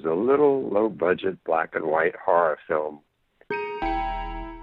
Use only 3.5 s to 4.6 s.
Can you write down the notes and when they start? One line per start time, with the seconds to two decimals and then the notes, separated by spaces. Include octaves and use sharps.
3.51 G#4 A#5 G6 C#7 D#7
3.82 D#1 E4 G5 C#7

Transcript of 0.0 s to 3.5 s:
a little low budget black and white horror film